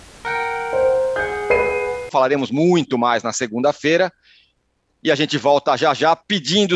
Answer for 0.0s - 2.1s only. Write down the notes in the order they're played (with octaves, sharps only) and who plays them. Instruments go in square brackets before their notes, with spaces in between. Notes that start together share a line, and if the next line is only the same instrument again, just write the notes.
[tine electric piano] A#4 F#5 G5
[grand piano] C5
[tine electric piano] G#4 F#5 [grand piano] G6
[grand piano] B4 C7 D#7